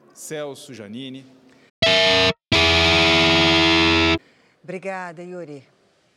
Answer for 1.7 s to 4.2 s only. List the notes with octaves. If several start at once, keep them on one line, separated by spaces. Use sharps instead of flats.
A#4 E5
E4 G#4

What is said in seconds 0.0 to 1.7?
Celso, Janine.